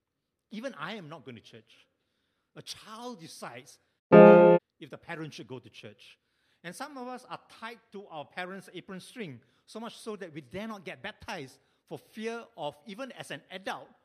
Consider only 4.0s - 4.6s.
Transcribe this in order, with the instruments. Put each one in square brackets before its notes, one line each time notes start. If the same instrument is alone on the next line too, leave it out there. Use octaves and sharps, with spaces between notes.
[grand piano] F3 [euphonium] G#3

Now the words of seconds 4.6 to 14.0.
if the parent should go to church. And some of us are tied to our parents' apron string, so much so that we dare not get baptized for fear of, even as an adult,